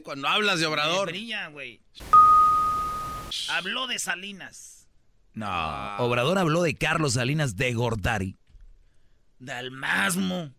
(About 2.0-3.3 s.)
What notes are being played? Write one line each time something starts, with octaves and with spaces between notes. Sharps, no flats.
D#6